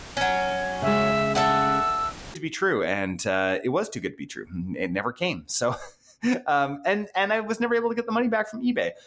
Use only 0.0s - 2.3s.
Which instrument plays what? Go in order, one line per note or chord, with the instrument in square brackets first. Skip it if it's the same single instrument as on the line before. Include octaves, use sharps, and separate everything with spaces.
[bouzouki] F#3 C#4
[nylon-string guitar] C#3 G#3 [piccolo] E5
[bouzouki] A4 E5 F#5 [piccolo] E6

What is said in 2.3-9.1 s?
to be true, and uh, it was too good to be true. It never came. So. Um, and and I was never able to get the money back from eBay.